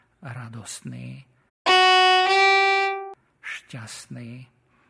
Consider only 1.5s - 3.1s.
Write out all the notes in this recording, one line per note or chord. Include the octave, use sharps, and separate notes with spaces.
F#4
G4